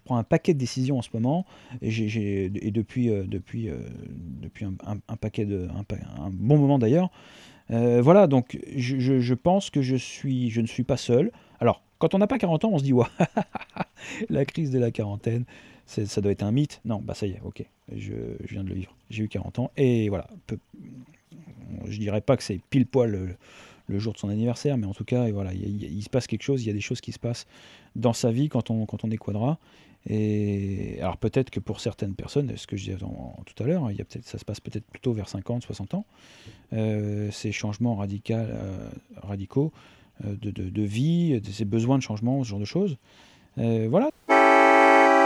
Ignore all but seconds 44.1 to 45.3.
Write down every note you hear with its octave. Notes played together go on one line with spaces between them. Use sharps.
C#4 E4 G4 A4